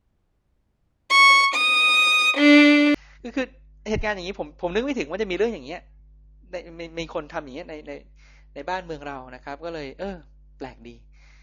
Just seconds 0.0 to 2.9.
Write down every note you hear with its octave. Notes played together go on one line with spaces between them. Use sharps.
C#6
D#6
D4